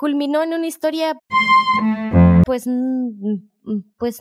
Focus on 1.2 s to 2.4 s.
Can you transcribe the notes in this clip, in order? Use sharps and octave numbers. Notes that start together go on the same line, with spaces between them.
C6
A3
F2